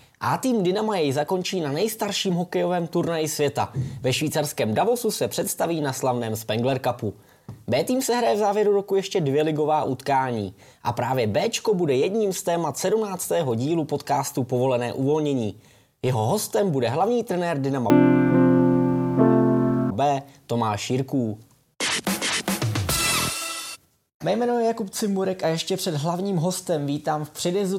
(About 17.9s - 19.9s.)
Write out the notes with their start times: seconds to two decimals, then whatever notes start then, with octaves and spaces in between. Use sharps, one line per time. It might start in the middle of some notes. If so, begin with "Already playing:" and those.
Already playing: C3 F3 C4 D4
18.30 C3 F3 C4
19.17 C3 A3 F4 A4